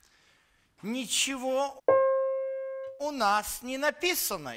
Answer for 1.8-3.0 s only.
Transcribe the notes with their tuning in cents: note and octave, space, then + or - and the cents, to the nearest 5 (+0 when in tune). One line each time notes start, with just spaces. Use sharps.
C5 +30